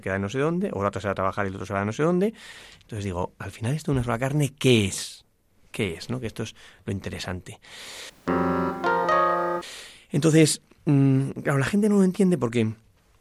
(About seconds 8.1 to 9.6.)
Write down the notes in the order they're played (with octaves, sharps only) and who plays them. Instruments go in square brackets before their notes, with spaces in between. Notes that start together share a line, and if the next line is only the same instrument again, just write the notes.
[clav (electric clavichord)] F2 [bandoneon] F#3 G3
[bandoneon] F3 [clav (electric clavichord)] F4 A#4
[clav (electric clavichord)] C#5 D#5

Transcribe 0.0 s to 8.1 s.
queda en no sé dónde, o la otra se va a trabajar y el otro se va a no sé dónde. Entonces digo, al final esto es una sola carne, ¿qué es? ¿Qué es? ¿no? Que esto es lo interesante.